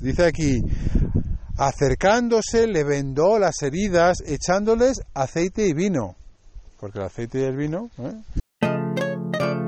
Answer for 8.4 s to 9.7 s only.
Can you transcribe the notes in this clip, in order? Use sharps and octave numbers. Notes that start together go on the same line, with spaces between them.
C#3 F3 A3 D#5
C5
C#5
D#5
C#3 F3 A3 D5